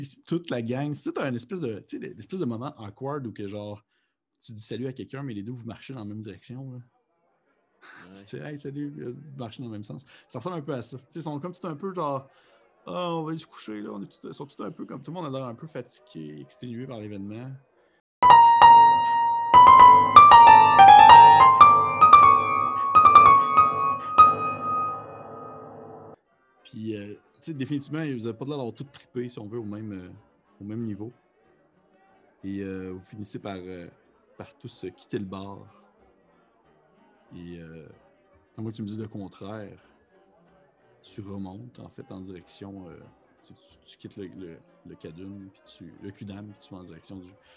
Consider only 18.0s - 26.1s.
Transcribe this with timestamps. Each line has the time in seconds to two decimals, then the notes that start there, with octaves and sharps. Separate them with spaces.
18.23 B5
18.30 A#5
18.62 A#5
19.54 B5
19.67 C6
19.80 B5
20.16 D6
20.31 A#5
20.47 A5
20.79 G5
20.88 G#5
20.99 A5
21.09 A#5
21.40 C6
21.61 D6
22.01 D#6
22.13 D6
22.23 C#6
22.95 D#6
23.05 D6
23.15 D6
23.26 C#6
23.57 D#6
24.18 D#6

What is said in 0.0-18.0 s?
toute la gang, c'est un espèce de, tu sais, espèce de moment awkward où que genre, tu dis salut à quelqu'un, mais les deux vous marchez dans la même direction. Là tu fais, hey, salut, marcher dans le même sens. Ça ressemble un peu à ça. ils sont comme tout un peu genre Ah, on va aller se coucher, là. On est tout, sont tous un peu comme tout le monde a l'air un peu fatigué, exténué par l'événement.